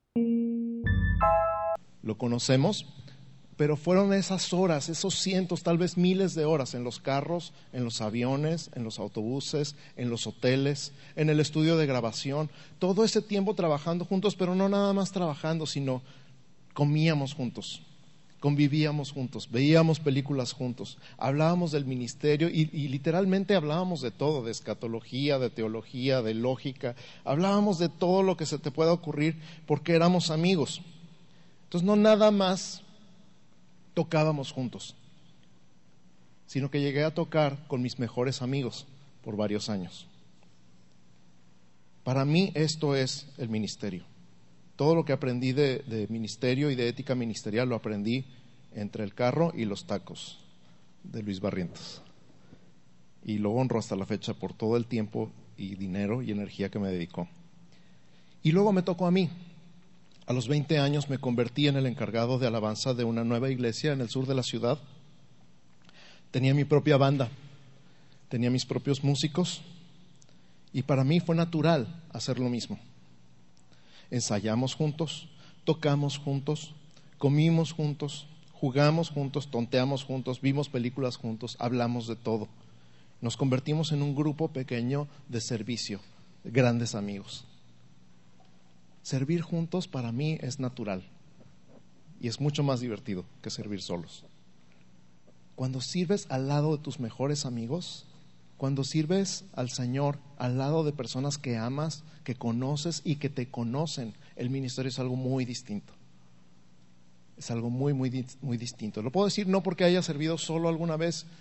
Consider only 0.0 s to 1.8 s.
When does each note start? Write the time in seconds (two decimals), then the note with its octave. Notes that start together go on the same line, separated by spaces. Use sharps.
0.16 A#3
0.84 G1 E2 G2 A6
1.21 E5 G#5 C6 E6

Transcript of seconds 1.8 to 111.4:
lo conocemos, pero fueron esas horas, esos cientos, tal vez miles de horas en los carros, en los aviones, en los autobuses, en los hoteles, en el estudio de grabación, todo ese tiempo trabajando juntos, pero no nada más trabajando, sino comíamos juntos, convivíamos juntos, veíamos películas juntos, hablábamos del ministerio y, literalmente hablábamos de todo, de escatología, de teología, de lógica, hablábamos de todo lo que se te pueda ocurrir porque éramos amigos. Entonces no nada más tocábamos juntos, sino que llegué a tocar con mis mejores amigos por varios años. Para mí esto es el ministerio. Todo lo que aprendí de, ministerio y de ética ministerial lo aprendí entre el carro y los tacos de Luis Barrientos. Y lo honro hasta la fecha por todo el tiempo y dinero y energía que me dedicó. Y luego me tocó a mí, a los 20 años me convertí en el encargado de alabanza de una nueva iglesia en el sur de la ciudad. Tenía mi propia banda, tenía mis propios músicos y para mí fue natural hacer lo mismo. Ensayamos juntos, tocamos juntos, comimos juntos, jugamos juntos, tonteamos juntos, vimos películas juntos, hablamos de todo. Nos convertimos en un grupo pequeño de servicio, grandes amigos. Servir juntos para mí es natural y es mucho más divertido que servir solos. Cuando sirves al lado de tus mejores amigos, cuando sirves al Señor al lado de personas que amas, que conoces y que te conocen, el ministerio es algo muy distinto. Es algo muy, muy, muy distinto. Lo puedo decir no porque haya servido solo alguna vez,